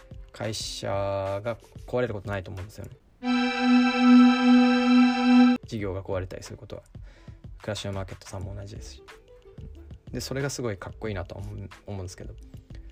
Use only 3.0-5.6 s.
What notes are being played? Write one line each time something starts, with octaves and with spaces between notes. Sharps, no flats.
B3 G5 E6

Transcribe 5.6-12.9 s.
事業が壊れたりすることは。クラッシュマーケットさんも同じですし。でそれがすごいかっこいいなと思うんですけど。